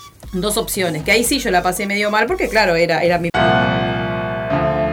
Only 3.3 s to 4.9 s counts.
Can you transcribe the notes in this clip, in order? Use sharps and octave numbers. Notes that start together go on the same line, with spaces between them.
C2 A#2 F3 F#5
D2 D3 F3